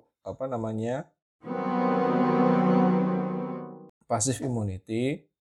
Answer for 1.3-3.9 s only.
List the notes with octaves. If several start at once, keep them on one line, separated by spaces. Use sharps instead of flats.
D#3 F#3 G3 B3 C4